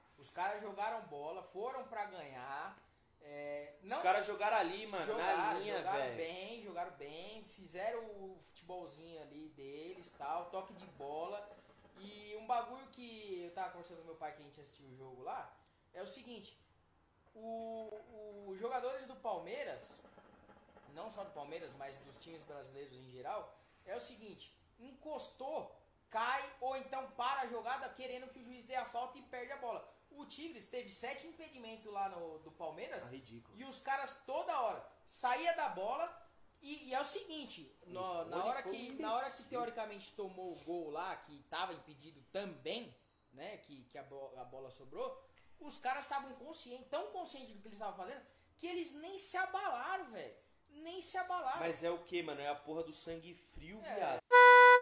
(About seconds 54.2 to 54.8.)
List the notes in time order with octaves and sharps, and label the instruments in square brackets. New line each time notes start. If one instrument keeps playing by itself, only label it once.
[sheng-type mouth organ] B4